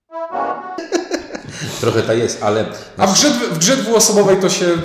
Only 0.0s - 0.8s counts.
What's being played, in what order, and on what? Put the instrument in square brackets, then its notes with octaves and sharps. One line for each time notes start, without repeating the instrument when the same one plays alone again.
[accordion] E4
E2 B2 G3 A#3 C#4 F#4
F#4